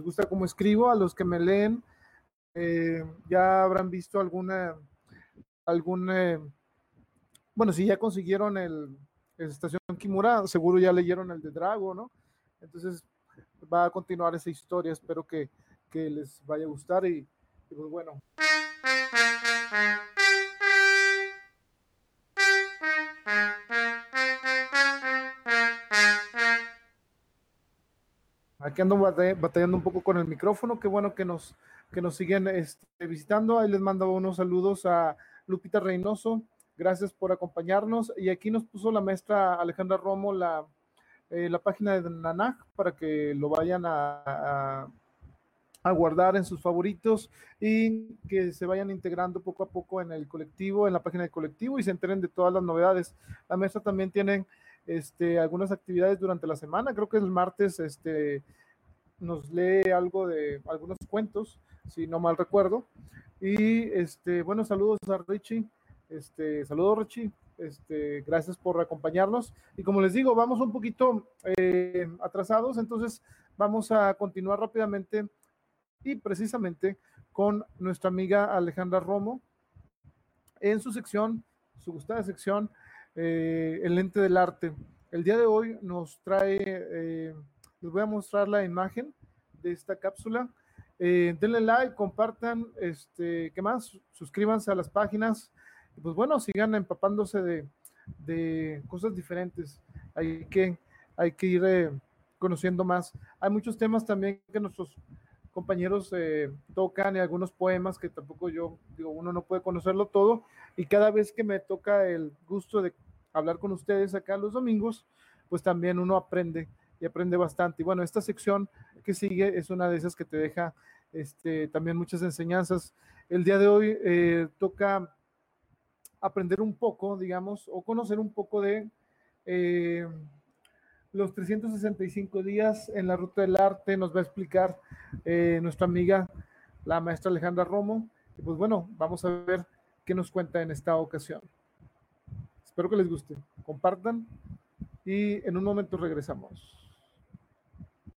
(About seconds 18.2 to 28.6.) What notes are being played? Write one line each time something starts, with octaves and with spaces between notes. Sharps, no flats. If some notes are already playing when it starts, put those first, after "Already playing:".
D#4
C4
A#3
A#3
G#3
G4
G4
G4
D#4
G#3
A#3
C4
C4
C#4
C4
A#3
G#3
A#3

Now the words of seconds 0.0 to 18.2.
gusta cómo escribo, a los que me leen, eh, ya habrán visto alguna, algún, bueno, si ya consiguieron el, Estación Kimura, seguro ya leyeron el de Drago, ¿no? Entonces va a continuar esa historia, espero que, que les vaya a gustar y, pues bueno,